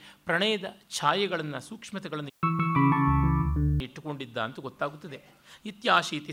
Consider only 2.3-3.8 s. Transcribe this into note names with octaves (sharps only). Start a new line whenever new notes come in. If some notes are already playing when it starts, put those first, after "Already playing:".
E3 C#6 E6
E3 C#6 E6
C#3 B5 D6
C#3 A5 C#6
C#2
E3
D2
D3